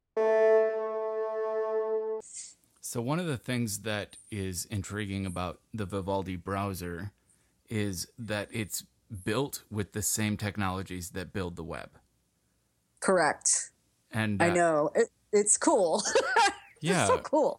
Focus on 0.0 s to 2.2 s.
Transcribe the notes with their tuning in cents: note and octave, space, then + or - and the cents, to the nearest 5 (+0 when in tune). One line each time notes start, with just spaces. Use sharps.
A3 +0
A3 -5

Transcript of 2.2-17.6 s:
So, one of the things that is intriguing about the Vivaldi browser is that it's built with the same technologies that build the web. Correct. And uh, I know it, it's cool. yeah, so cool.